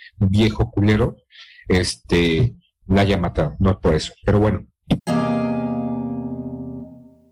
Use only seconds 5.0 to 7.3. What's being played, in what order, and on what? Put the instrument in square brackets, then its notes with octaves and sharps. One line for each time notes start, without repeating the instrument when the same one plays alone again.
[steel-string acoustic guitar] E2 C3 A#3 D#5 F5 G#5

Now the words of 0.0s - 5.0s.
viejo culero, este, la haya matado. No por eso. Pero bueno,